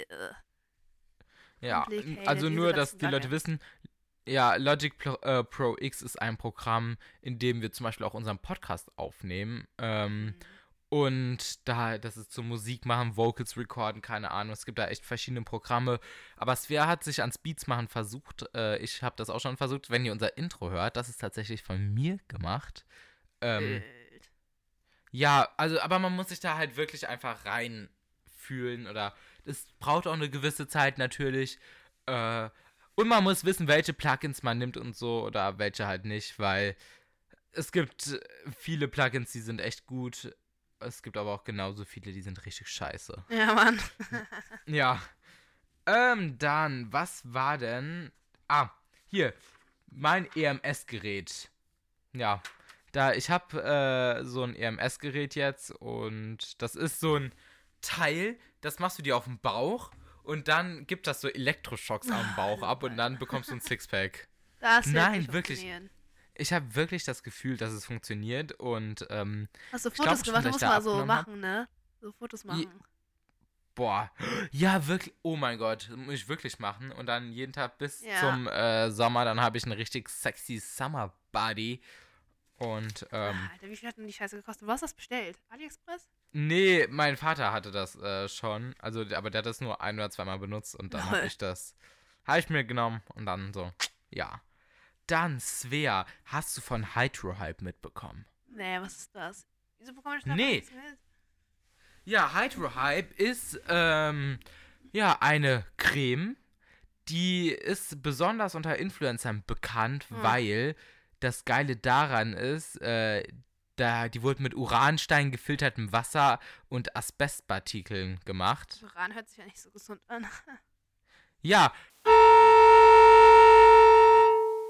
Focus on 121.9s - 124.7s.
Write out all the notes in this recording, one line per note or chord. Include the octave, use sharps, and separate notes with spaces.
A4 A#5